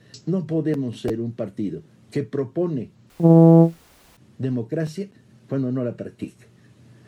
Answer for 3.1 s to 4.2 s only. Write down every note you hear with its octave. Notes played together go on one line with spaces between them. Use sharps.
E3